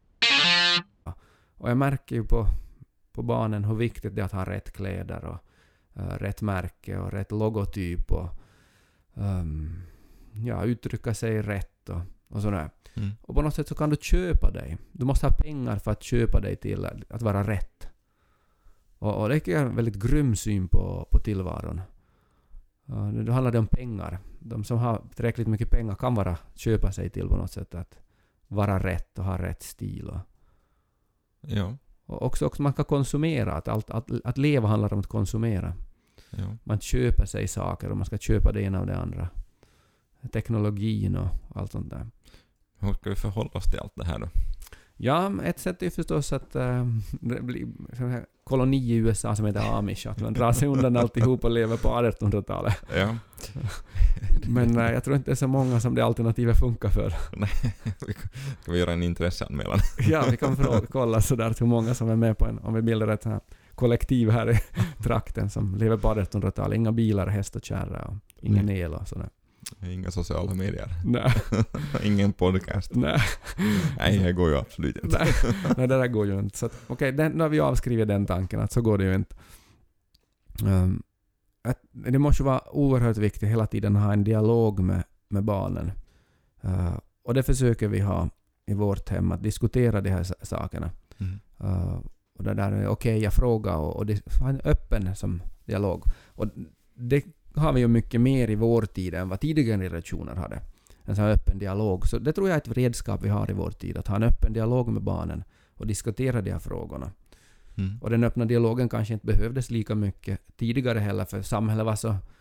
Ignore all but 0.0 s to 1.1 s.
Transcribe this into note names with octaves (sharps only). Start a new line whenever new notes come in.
A#3
C#3
D3
F3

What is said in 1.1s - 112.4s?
Och, och jag märker ju på, på barnen hur viktigt det är att ha rätt kläder och uh, rätt märke och rätt logotyp och um, ja, uttrycka sig rätt och, och sådär. Mm. Och på något sätt så kan du köpa dig. Du måste ha pengar för att köpa dig till att, att vara rätt. Och, och det är en väldigt grym syn på, på tillvaron. Uh, då handlar det om pengar. De som har tillräckligt mycket pengar kan bara köpa sig till på något sätt att vara rätt och ha rätt stil. Och, Ja. och också, också man kan konsumera. Att, allt, att, att leva handlar om att konsumera. Ja. Man köper sig saker och man ska köpa det ena och det andra. Teknologin och allt sånt där. Hur ska vi förhålla oss till allt det här då? Ja, ett sätt är förstås att äh, det blir sån här koloni i USA som heter amish, att man drar sig undan alltihop och lever på 1800-talet. Ja. Men äh, jag tror inte det är så många som det alternativet funkar för. Ska vi göra en intresseanmälan? Ja, vi kan fråga, kolla sådär hur många som är med på en, om vi bildar ett här kollektiv här i trakten som lever på 1800-talet. Inga bilar, häst och kärra och ingen el och sådär. Inga sociala medier. Nej, Ingen podcast. nej. Nej, det går ju absolut inte. Nej, nej, det där går ju inte. Så att, okej, den- nu har vi avskrivit den tanken att så går det ju inte. Ehm, att, det måste vara oerhört viktigt hela tiden att ha en dialog med, med barnen. Eh, och det försöker vi ha i vårt hem, att diskutera de här sa- sakerna. Mm. Eh, och det där är okej, jag frågar och, och det ha en öppen som dialog. Och det har vi ju mycket mer i vår tid än vad tidigare generationer hade. En sån här öppen dialog. Så det tror jag är ett redskap vi har i vår tid, att ha en öppen dialog med barnen och diskutera de här frågorna. Mm. Och den öppna dialogen kanske inte behövdes lika mycket tidigare heller, för samhället var så